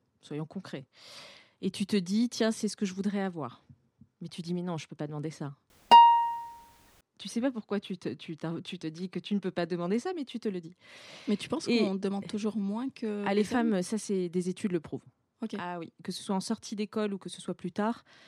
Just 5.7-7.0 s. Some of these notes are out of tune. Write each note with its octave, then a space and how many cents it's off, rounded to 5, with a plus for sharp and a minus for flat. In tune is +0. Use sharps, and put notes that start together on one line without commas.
A#5 +5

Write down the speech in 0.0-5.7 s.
Soyons concrets. Et tu te dis, tiens, c'est ce que je voudrais avoir. Mais tu dis, mais non, je ne peux pas demander ça.